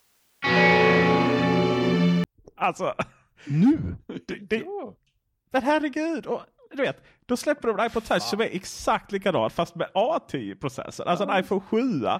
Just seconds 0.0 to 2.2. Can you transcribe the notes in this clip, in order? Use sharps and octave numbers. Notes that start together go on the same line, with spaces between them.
F2 B2 C#4 A4 D5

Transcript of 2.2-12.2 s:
alltså, Nu? det, det, Ja, men herregud! Och, du vet, då släpper de en iPod Touch som är exakt likadan fast med A10-processor. Alltså en iPhone 7.